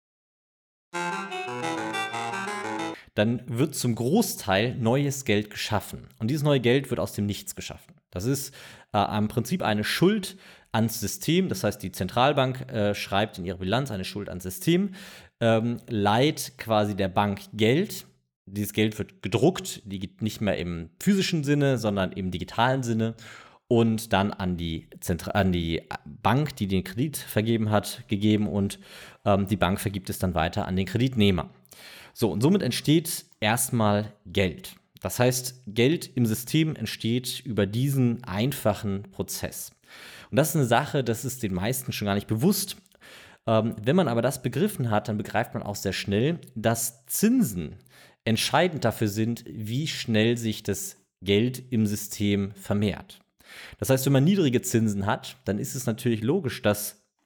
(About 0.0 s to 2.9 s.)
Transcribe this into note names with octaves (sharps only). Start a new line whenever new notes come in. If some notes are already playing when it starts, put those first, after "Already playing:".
F3
G3
F#4
B2
E3
A2
G4
A#2
G3
G#3
A2
E3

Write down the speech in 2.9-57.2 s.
dann wird zum Großteil neues Geld geschaffen. Und dieses neue Geld wird aus dem Nichts geschaffen. Das ist äh, im Prinzip eine Schuld ans System. Das heißt, die Zentralbank äh, schreibt in ihre Bilanz eine Schuld ans System, ähm, leiht quasi der Bank Geld. Dieses Geld wird gedruckt, die nicht mehr im physischen Sinne, sondern im digitalen Sinne und dann an die, Zentra an die Bank, die den Kredit vergeben hat, gegeben und ähm, die Bank vergibt es dann weiter an den Kreditnehmer. So, und somit entsteht erstmal Geld. Das heißt, Geld im System entsteht über diesen einfachen Prozess. Und das ist eine Sache, das ist den meisten schon gar nicht bewusst. Ähm, wenn man aber das begriffen hat, dann begreift man auch sehr schnell, dass Zinsen entscheidend dafür sind, wie schnell sich das Geld im System vermehrt. Das heißt, wenn man niedrige Zinsen hat, dann ist es natürlich logisch, dass